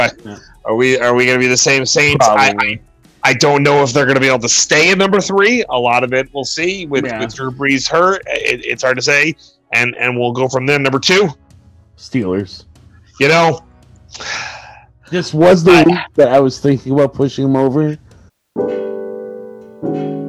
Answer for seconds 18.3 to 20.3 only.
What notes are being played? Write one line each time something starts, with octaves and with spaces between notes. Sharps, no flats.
A3 D4 G4 B4
D#3 G#3 C#4 F#4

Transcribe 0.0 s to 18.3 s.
I, yeah. Are we are we going to be the same Saints? I, I, I don't know if they're going to be able to stay in number three. A lot of it we'll see with yeah. with Drew Brees hurt. It, it's hard to say, and and we'll go from there. Number two, Steelers. You know, this was the week that I was thinking about pushing them over,